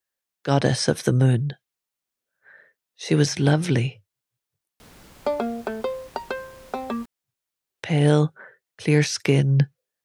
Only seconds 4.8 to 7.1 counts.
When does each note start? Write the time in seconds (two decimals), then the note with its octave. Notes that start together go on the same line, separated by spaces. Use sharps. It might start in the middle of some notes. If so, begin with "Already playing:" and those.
5.26 D4
5.40 A#3
5.67 A3
5.84 C5
6.16 A#5
6.30 C5
6.74 C4
6.90 A#3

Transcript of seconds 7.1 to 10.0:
Pale, clear skin,